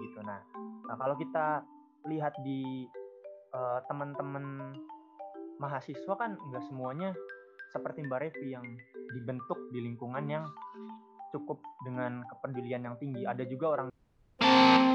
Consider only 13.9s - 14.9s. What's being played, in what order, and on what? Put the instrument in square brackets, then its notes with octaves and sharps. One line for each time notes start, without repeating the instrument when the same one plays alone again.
[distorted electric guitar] A#3 A5 [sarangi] C4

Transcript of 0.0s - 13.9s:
gitu. Nah, nah kalau kita lihat di uh, teman-teman mahasiswa kan nggak semuanya seperti Mbak Revi yang dibentuk di lingkungan yang cukup dengan kepedulian yang tinggi. Ada juga orang